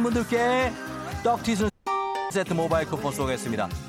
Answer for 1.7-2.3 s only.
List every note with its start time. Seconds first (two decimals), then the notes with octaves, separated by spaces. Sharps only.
1.86 G4 A#5 D6
2.15 D5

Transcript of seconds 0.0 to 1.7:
분들께 떡튀순